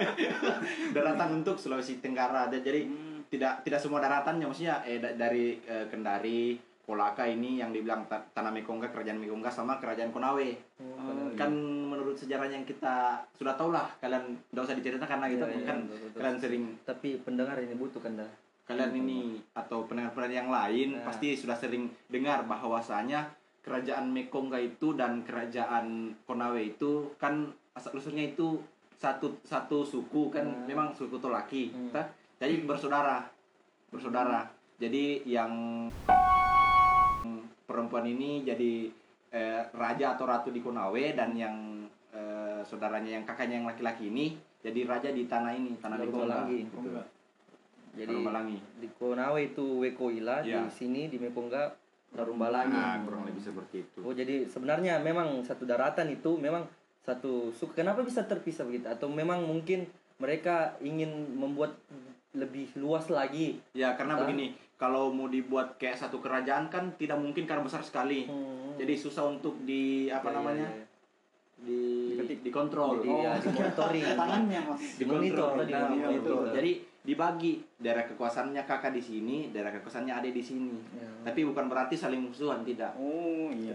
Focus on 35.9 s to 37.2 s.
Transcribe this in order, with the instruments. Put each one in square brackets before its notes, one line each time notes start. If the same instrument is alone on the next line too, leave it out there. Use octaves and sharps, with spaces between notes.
[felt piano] F#5 G5 [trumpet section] C#6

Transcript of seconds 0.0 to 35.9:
daratan untuk Sulawesi Tenggara jadi Hmm. tidak tidak semua daratannya maksudnya eh da- dari eh, Kendari Kolaka ini yang dibilang ta- tanah Mekongga kerajaan Mekongga sama kerajaan Konawe Oh, kan menurut sejarahnya yang kita sudah tahu lah kalian tidak usah diceritakan lagi Iya, tuh iya, kan betul, betul. kalian sering Tapi pendengar ini butuh kan dah. Kalian ini atau pendengar-pendengar yang lain Nah. pasti sudah sering dengar bahwasanya kerajaan Mekongga itu dan kerajaan Konawe itu kan asal usulnya itu satu satu suku kan Nah. memang suku Tolaki Hmm. Jadi bersaudara bersaudara jadi yang